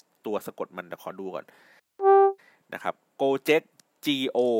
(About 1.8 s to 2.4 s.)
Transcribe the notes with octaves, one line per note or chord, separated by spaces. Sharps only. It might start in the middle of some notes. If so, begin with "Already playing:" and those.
G4